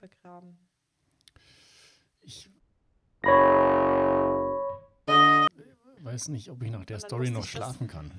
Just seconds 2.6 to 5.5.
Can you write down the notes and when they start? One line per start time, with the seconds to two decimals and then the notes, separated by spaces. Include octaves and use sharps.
3.24 F#1 C#5 B5 A#6
5.08 D3 D#5